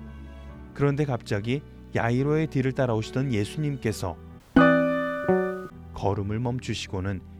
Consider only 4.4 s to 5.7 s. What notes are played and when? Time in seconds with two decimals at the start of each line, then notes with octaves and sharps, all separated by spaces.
4.56 E3 C4 D5 D#6 F#6
5.29 F#3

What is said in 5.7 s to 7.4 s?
걸음을 멈추시고는